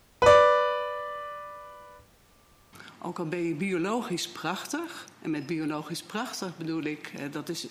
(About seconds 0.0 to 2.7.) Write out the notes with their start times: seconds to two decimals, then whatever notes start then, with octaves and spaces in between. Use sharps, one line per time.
0.22 B4 D5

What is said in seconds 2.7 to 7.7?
Ook al ben je biologisch prachtig, en met biologisch prachtig bedoel ik eh, dat is